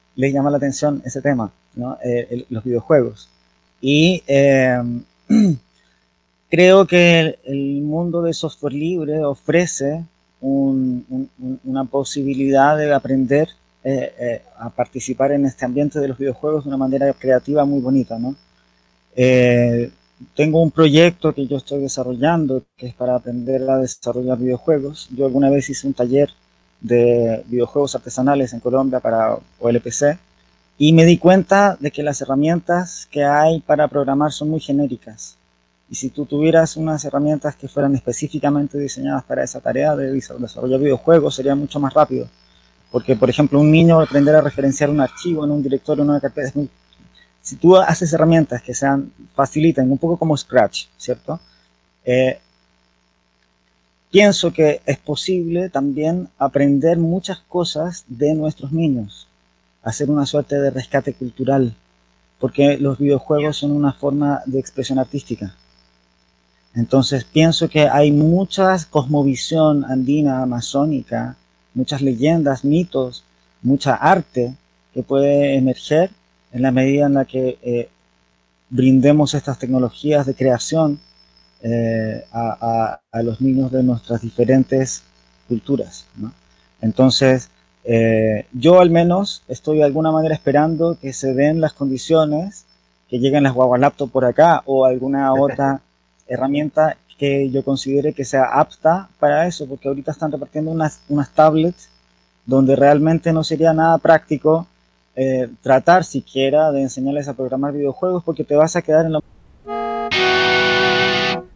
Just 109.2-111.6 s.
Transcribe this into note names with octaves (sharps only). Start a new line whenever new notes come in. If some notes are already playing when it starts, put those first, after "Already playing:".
A#3 G#4
E3 G3 B3 D#4 F#4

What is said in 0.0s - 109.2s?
les llama la atención ese tema. Eh, los videojuegos. Y em, creo que el, mundo del software libre ofrece una posibilidad de aprender eh, eh, a participar en este ambiente de los videojuegos de una manera creativa muy bonita, ¿no? tengo un proyecto que yo estoy desarrollando que es para aprender a desarrollar videojuegos. Yo alguna vez hice un taller de videojuegos artesanales en Colombia para OLPC y me di cuenta de que las herramientas que hay para programar son muy genéricas. Y si tú tuvieras unas herramientas que fueran específicamente diseñadas para esa tarea de desarrollar videojuegos, sería mucho más rápido. Porque, por ejemplo, un niño aprender a referenciar un archivo en un directorio, en una carpeta, es muy... si tú haces herramientas que sean, faciliten, un poco como Scratch, ¿cierto? Eh, pienso que es posible también aprender muchas cosas de nuestros niños, hacer una suerte de rescate cultural, porque los videojuegos son una forma de expresión artística. Entonces pienso que hay mucha cosmovisión andina, amazónica, muchas leyendas, mitos, mucha arte que puede emerger en la medida en la que eh, brindemos estas tecnologías de creación eh, a, los niños de nuestras diferentes culturas. Entonces, eh, yo al menos estoy de alguna manera esperando que se den las condiciones, que lleguen las guaguas laptop por acá o alguna otra herramienta que yo considere que sea apta para eso, porque ahorita están repartiendo unas, unas tablets donde realmente no sería nada práctico eh, tratar siquiera de enseñarles a programar videojuegos porque te vas a quedar en lo